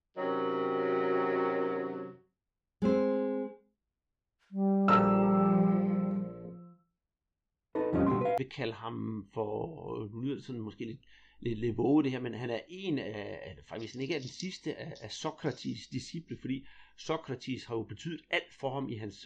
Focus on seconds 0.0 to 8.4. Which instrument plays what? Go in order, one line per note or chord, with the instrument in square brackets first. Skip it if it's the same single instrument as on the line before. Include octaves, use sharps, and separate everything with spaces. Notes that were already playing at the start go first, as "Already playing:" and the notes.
[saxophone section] F#2 C3 D#3 F#3
[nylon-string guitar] G#3 C4 C5
[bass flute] G3
[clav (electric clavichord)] A#1 A4 A#5 [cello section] F3 [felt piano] E6
[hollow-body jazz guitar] D#4 A4 B4
F2 F3 G3 C#4 D#5
B2 D3 G3 A#3 C6
B4 F5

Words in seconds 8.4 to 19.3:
vil kalde ham for, nu lyder det sådan måske lidt, lidt, lidt våge det her, men han er en af, faktisk han ikke er den sidste af, af Sokrates disciple, fordi Sokrates har jo betydet alt for ham i hans,